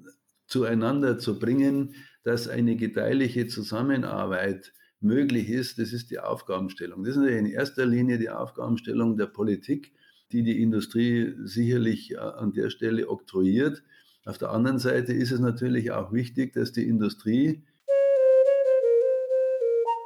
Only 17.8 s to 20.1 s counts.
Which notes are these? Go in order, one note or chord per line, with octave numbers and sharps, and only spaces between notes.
C#5
C5
C#5
C5
A#4
C5
C5
C5
A#4
A#5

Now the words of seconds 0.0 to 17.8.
zueinander zu bringen, dass eine gedeihliche Zusammenarbeit möglich ist, das ist die Aufgabenstellung. Das ist in erster Linie die Aufgabenstellung der Politik, die die Industrie sicherlich äh, an der Stelle oktroyiert. Auf der anderen Seite ist es natürlich auch wichtig, dass die Industrie